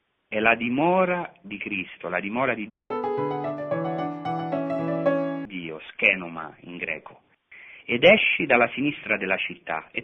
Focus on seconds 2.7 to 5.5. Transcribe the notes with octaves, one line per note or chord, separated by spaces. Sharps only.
B3 A4
G#4
D3 B4
F#5
D4 E5
D5
E3 C#5
F#5
D4 F#5
E3 F#5
F#5
C#4 E5
E5
E3
D5
C#4 C#5